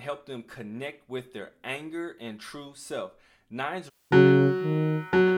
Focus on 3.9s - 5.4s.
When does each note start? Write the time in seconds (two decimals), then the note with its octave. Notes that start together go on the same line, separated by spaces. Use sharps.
4.12 C#3 F#3
4.63 D#3
5.13 F#3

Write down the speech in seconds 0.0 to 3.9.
help them connect with their anger and true self. Nines